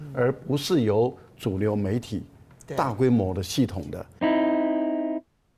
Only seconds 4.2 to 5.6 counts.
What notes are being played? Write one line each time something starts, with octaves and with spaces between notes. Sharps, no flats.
C4 D#4 E4